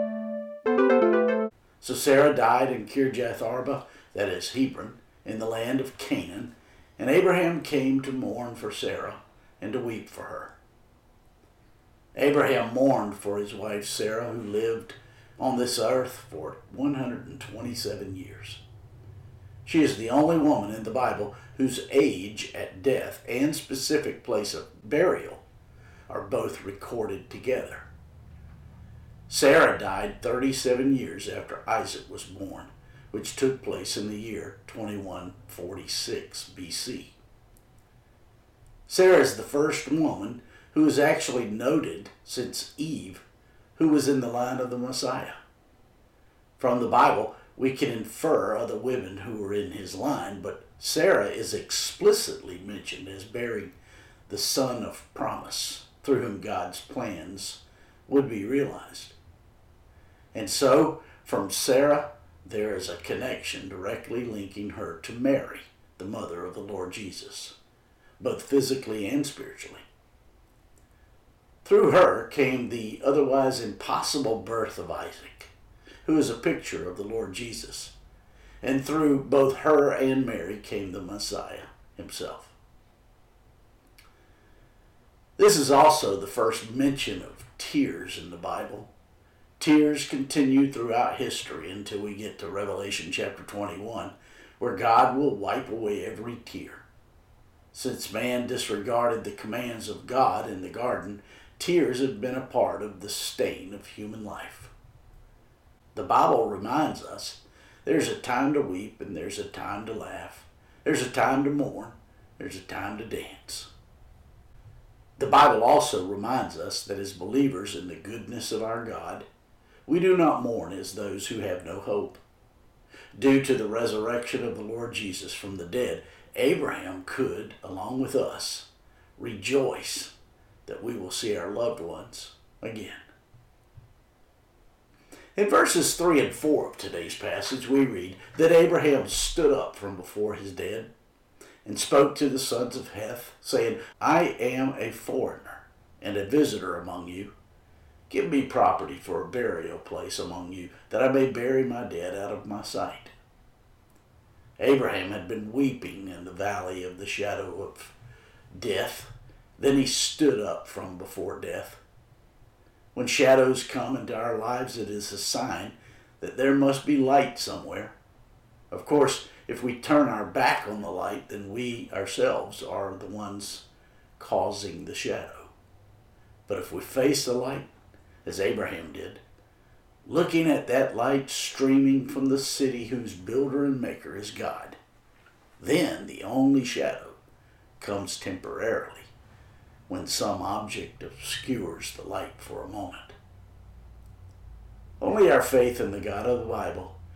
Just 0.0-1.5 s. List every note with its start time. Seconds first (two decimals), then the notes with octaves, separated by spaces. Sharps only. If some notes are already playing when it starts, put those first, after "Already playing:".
Already playing: A3 D5
0.66 B3 A4 C5
0.78 C4 G4 B4
0.90 B3 A4 C5
1.01 A3 F4 A4
1.13 G4 B4
1.28 A4 C5